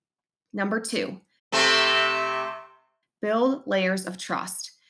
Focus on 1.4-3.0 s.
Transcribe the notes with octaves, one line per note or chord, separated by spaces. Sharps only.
C3 A3 C4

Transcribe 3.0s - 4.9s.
build layers of trust.